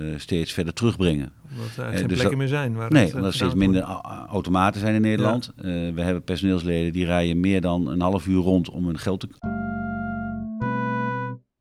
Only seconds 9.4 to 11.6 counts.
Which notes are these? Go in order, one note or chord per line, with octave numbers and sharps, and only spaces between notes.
F#1 G3 A3 F5
B2 G3 C4 B4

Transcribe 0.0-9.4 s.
steeds verder terugbrengen. Omdat er geen dus plekken dat- meer zijn. Waar Nee, het, omdat er steeds minder automaten zijn in Nederland. We hebben personeelsleden die rijden meer dan een half uur rond om hun geld te,